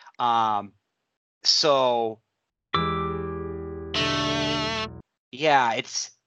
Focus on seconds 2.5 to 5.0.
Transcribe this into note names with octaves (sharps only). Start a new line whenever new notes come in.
E2 G#3 G4 D6 E6
B1 D3 A3 A#6 B6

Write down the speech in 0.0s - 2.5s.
Um, so,